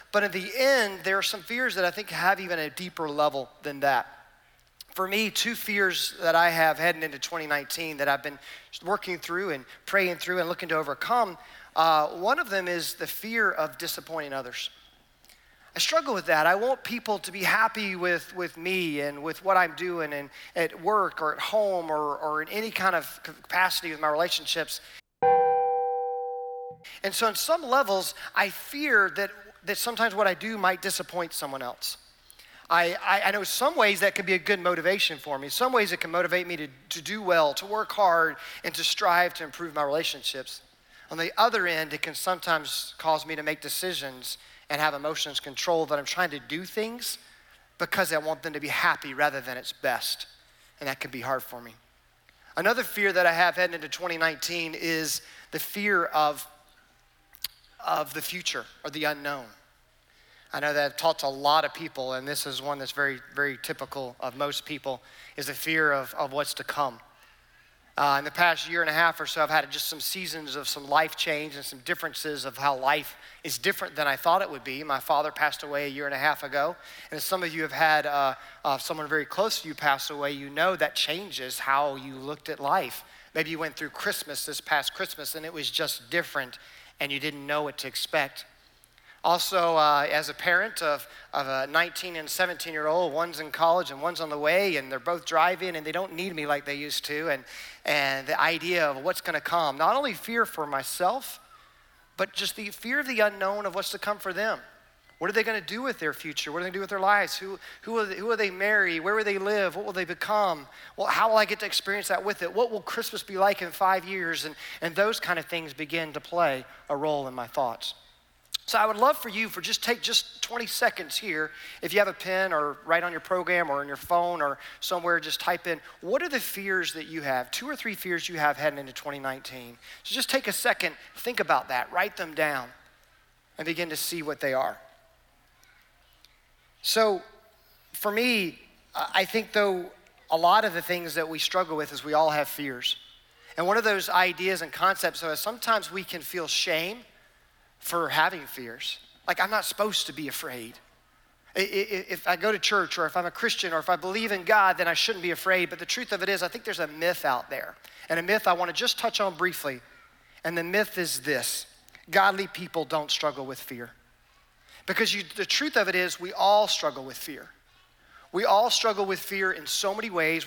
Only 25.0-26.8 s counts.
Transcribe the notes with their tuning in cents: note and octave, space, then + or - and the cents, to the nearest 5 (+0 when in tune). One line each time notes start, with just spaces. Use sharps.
B4 -15 G5 +0